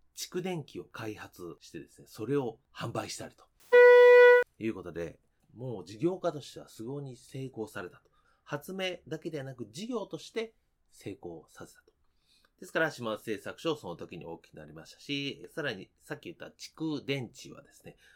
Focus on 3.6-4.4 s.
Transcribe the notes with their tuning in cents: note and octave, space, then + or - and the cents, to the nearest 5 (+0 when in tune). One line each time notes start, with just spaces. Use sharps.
B4 -15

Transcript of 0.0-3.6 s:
蓄電機を開発してですね、それを販売したりと